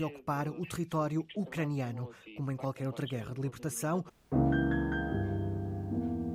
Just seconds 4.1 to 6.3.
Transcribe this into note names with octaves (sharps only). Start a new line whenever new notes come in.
C#2 C#3 E3 A#3
G6
G#6
G6
G1 G2 E3
E2 E3 A#3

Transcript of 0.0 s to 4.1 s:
ocupar o território ucraniano. Como em qualquer outra guerra de libertação,